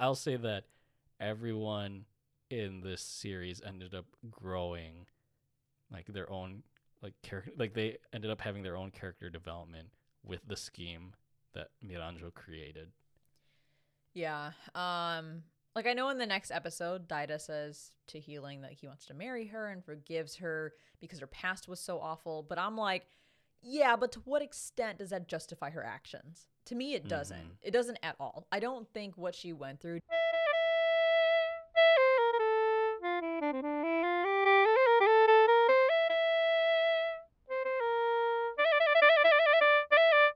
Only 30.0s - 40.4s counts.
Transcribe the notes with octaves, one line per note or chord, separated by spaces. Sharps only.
E5
E5
D5
E5
E5
C5
A#4
A#4
A4
F4
E4
D4
C4
D4
E4
F4
G4
G4
A4
C5
A#4
G4
A4
A4
A#4
C5
E5
E5
C5
C5
A#4
D5
E5
D5
E5
D5
E5
D5
E5
D5
E5
D5
E5
D5
E5
D5
D5
E5
D5